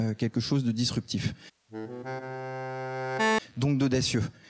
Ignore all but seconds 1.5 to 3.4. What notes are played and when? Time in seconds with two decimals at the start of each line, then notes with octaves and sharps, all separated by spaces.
1.71 A2
1.87 B2
2.04 C3
2.20 C3
3.19 A3